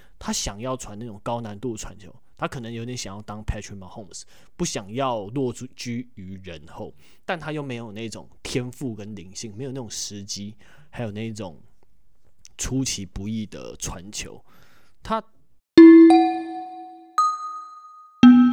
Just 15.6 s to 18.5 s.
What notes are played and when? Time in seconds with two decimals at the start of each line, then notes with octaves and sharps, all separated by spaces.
15.78 E4
16.10 F#5
17.18 D#6
18.23 B3